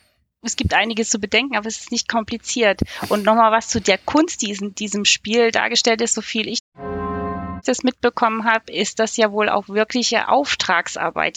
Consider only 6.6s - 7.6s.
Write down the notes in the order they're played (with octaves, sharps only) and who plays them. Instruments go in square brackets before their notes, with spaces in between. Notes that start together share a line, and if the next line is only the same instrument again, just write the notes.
[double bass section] G1 E2 [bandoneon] C#3 [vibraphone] F#3 G#3 [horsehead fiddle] C4 C5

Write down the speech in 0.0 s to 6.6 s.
es gibt einiges zu bedenken, aber es ist nicht kompliziert. Und nochmal was zu der Kunst, die in diesem Spiel dargestellt ist, so viel ich